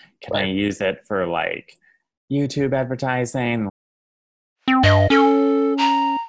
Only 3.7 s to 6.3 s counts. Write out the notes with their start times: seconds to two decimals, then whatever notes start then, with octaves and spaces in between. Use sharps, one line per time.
4.68 C4
4.83 G2 D#5
5.10 C#4 A4
5.78 A#5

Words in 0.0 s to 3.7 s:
can I use it for like YouTube advertising?